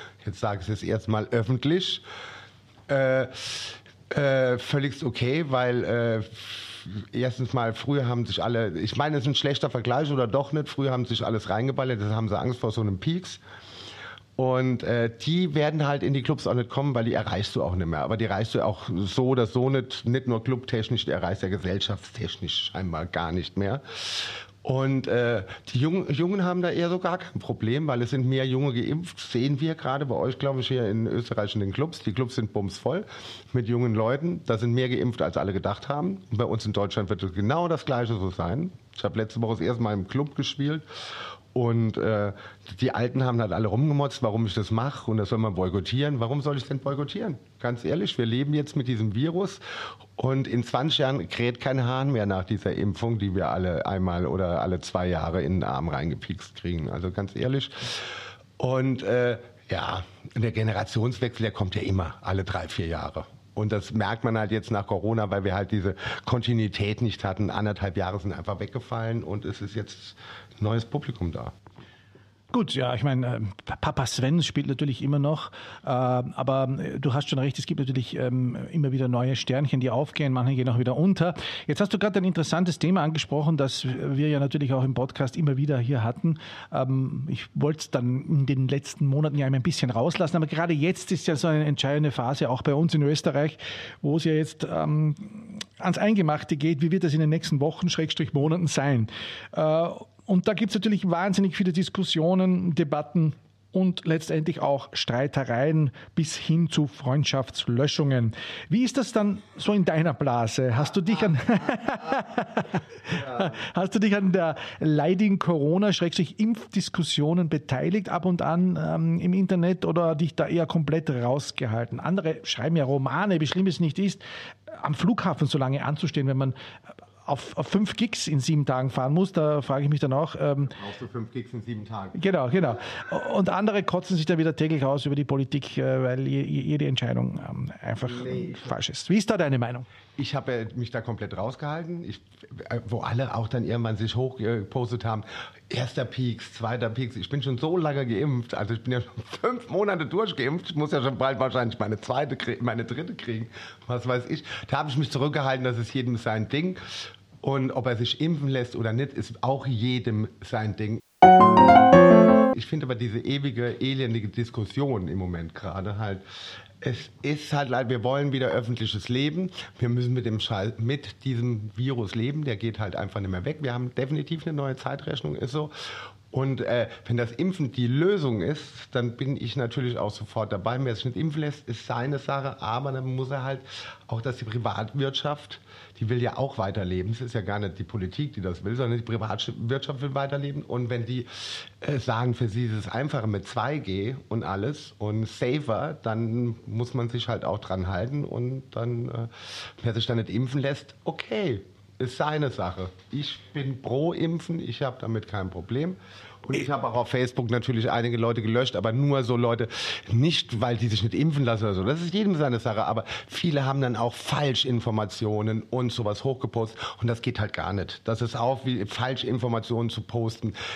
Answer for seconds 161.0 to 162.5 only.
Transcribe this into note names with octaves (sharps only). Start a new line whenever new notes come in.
F#3 F#5
A2 C6
C4 A#5
F5
C4 F#5
F3 C#5
A3
C4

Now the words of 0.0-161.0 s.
Jetzt sage ich es erstmal öffentlich. Äh, äh, völligst okay, weil äh, erstens mal, früher haben sich alle, ich meine, es ist ein schlechter Vergleich oder doch nicht, früher haben sich alles reingeballert, das haben sie Angst vor so einem Peaks. Und äh, die werden halt in die Clubs auch nicht kommen, weil die erreichst du auch nicht mehr. Aber die erreichst du auch so oder so nicht, nicht nur clubtechnisch, die erreichst ja gesellschaftstechnisch scheinbar gar nicht mehr. Und äh, die Jungen, Jungen haben da eher so gar kein Problem, weil es sind mehr Junge geimpft, sehen wir gerade bei euch, glaube ich, hier in Österreich in den Clubs. Die Clubs sind bumsvoll mit jungen Leuten. Da sind mehr geimpft, als alle gedacht haben. Und bei uns in Deutschland wird es genau das Gleiche so sein. Ich habe letzte Woche das erste Mal im Club gespielt und äh, die Alten haben halt alle rumgemotzt, warum ich das mache und das soll man boykottieren. Warum soll ich denn boykottieren? Ganz ehrlich, wir leben jetzt mit diesem Virus und in 20 Jahren kräht kein Hahn mehr nach dieser Impfung, die wir alle einmal oder alle zwei Jahre in den Arm reingepikst kriegen. Also ganz ehrlich. Und äh, ja, der Generationswechsel, der kommt ja immer, alle drei, vier Jahre. Und das merkt man halt jetzt nach Corona, weil wir halt diese Kontinuität nicht hatten. Anderthalb Jahre sind einfach weggefallen und es ist jetzt neues Publikum da. Gut, ja, ich meine, äh, Papa Sven spielt natürlich immer noch, äh, aber äh, du hast schon recht, es gibt natürlich ähm, immer wieder neue Sternchen, die aufgehen, manche gehen auch wieder unter. Jetzt hast du gerade ein interessantes Thema angesprochen, das wir ja natürlich auch im Podcast immer wieder hier hatten. Ähm, ich wollte es dann in den letzten Monaten ja ein bisschen rauslassen, aber gerade jetzt ist ja so eine entscheidende Phase, auch bei uns in Österreich, wo es ja jetzt ähm, ans Eingemachte geht, wie wird das in den nächsten Wochen, Schrägstrich Monaten sein. Und da gibt es natürlich wahnsinnig viele Diskussionen, Debatten und letztendlich auch Streitereien bis hin zu Freundschaftslöschungen. Wie ist das dann so in deiner Blase? Hast du dich an, hast du dich an der leidigen Corona-Impfdiskussionen beteiligt ab und an ähm, im Internet oder dich da eher komplett rausgehalten? Andere schreiben ja Romane, wie schlimm es nicht ist, am Flughafen so lange anzustehen, wenn man auf, auf fünf Gigs in sieben Tagen fahren muss, da frage ich mich dann auch. Ähm, Brauchst du fünf Gigs in sieben Tagen? Genau, genau. Und andere kotzen sich da wieder täglich aus über die Politik, äh, weil jede Entscheidung ähm, einfach nee, falsch ist. Wie ist da deine Meinung? Ich habe mich da komplett rausgehalten, ich, äh, wo alle auch dann irgendwann sich hochgepostet haben. Erster Peaks, zweiter Peaks. Ich bin schon so lange geimpft, also ich bin ja schon fünf Monate durchgeimpft. Ich muss ja schon bald wahrscheinlich meine zweite, meine dritte kriegen. Was weiß ich. Da habe ich mich zurückgehalten, das ist jedem sein Ding. Und ob er sich impfen lässt oder nicht, ist auch jedem sein Ding.